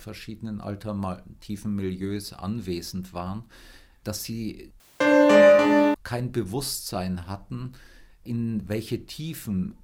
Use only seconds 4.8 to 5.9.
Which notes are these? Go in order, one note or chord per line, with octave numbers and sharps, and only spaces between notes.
D4 C5
G#3 D5
D4 D5